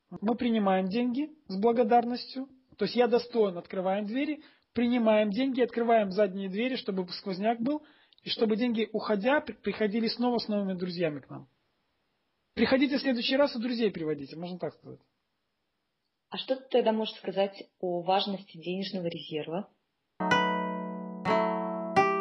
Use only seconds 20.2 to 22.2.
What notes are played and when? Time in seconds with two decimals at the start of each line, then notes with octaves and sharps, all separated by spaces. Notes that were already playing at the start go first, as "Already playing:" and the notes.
Already playing: F#3 A3 D#4
20.31 B4
21.25 F#3 A3 E4
21.96 G4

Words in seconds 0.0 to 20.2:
Мы принимаем деньги с благодарностью. То есть я достоин, открываем двери, принимаем деньги, открываем задние двери, чтобы сквозняк был, и чтобы деньги, уходя, приходили снова с новыми друзьями к нам. Приходите в следующий раз и друзей приводите, можно так сказать. А что ты тогда можешь сказать о важности денежного резерва?